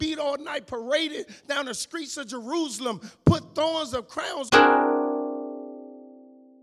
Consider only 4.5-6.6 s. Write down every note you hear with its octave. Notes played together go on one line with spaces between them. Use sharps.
C4 D4 E4 F#4 G#4 A#4